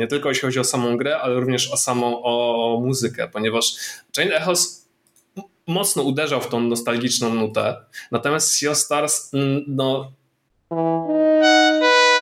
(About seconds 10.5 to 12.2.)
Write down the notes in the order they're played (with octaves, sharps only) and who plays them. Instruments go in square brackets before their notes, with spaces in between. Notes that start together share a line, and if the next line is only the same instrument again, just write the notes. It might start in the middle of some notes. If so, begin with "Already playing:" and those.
[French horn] E3
D#4
[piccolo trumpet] F#5
B4